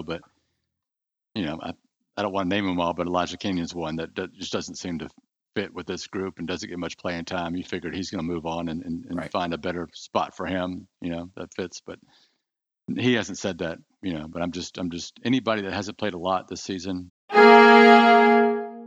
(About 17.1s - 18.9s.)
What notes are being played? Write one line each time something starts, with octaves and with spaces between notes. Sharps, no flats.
A#3 G#4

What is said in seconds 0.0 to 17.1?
But you know, I, I don't want to name them all, but Elijah Canion's one that, that just doesn't seem to fit with this group and doesn't get much playing time. You figured he's going to move on and, and, and Right. find a better spot for him. You know, that fits, but he hasn't said that. You know, but I'm just I'm just anybody that hasn't played a lot this season